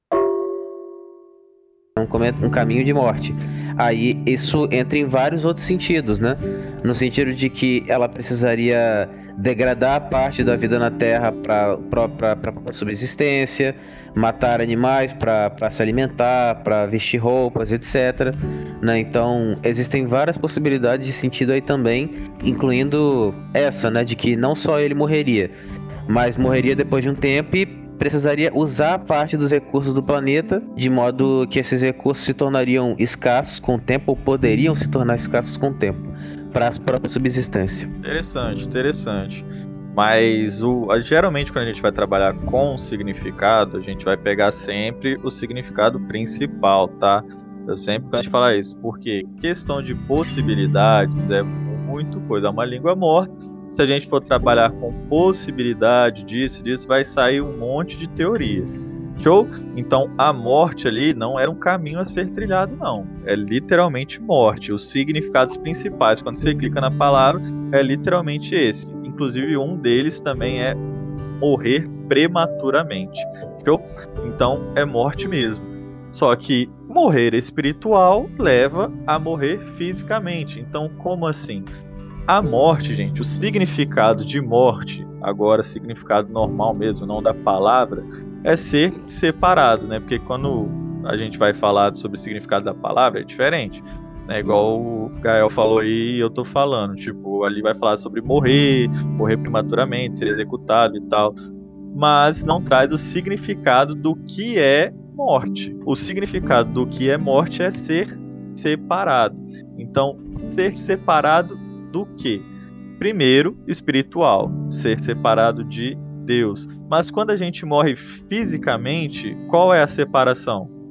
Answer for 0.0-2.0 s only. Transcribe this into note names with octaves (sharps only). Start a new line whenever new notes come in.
F4 G4 C#5 E5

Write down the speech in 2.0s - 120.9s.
um, um caminho de morte. Aí isso entra em vários outros sentidos, né? No sentido de que ela precisaria degradar parte da vida na Terra para a subsistência, matar animais para se alimentar, para vestir roupas, etc. né? Então existem várias possibilidades de sentido aí também, incluindo essa, né, de que não só ele morreria, mas morreria depois de um tempo e precisaria usar parte dos recursos do planeta, de modo que esses recursos se tornariam escassos com o tempo, ou poderiam se tornar escassos com o tempo, para a própria subsistência. Interessante, interessante. Mas o, geralmente quando a gente vai trabalhar com significado, a gente vai pegar sempre o significado principal, tá? Eu sempre de falar isso, porque questão de possibilidades é muito coisa, é uma língua morta. Se a gente for trabalhar com possibilidade disso, disso, vai sair um monte de teoria. Show? Então a morte ali não era um caminho a ser trilhado, não. É literalmente morte. Os significados principais, quando você clica na palavra, é literalmente esse. Inclusive, um deles também é morrer prematuramente. Show? Então é morte mesmo. Só que morrer espiritual leva a morrer fisicamente. Então, como assim? A morte, gente, o significado de morte, agora significado normal mesmo, não da palavra, é ser separado, né? Porque quando a gente vai falar sobre o significado da palavra, é diferente. Né? Igual o Gael falou aí eu tô falando. Tipo, ali vai falar sobre morrer, morrer prematuramente, ser executado e tal. Mas não traz o significado do que é morte. O significado do que é morte é ser separado. Então, ser separado do que? Primeiro, espiritual, ser separado de Deus. Mas quando a gente morre fisicamente, qual é a separação?